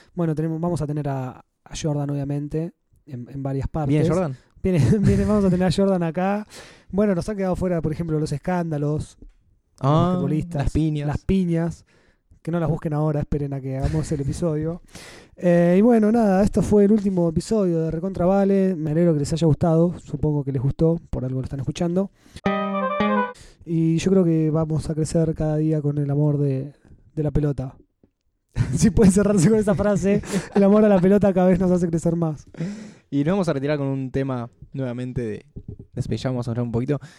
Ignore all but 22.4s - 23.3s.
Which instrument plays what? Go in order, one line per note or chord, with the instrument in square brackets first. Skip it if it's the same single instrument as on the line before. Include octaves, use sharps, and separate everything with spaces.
[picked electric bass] G3 [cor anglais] D#5
[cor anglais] D5
C5
D5
[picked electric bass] G#3 [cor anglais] D5
[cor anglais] C5
B4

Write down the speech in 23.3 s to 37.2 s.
Y yo creo que vamos a crecer cada día con el amor de, de la pelota. si pueden cerrarse con esa frase, el amor a la pelota cada vez nos hace crecer más. Y nos vamos a retirar con un tema nuevamente de, Space Jam, vamos a hablar un poquito.